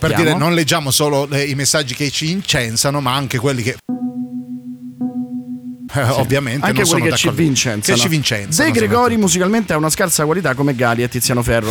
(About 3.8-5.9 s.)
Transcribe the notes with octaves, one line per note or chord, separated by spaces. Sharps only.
B3
B3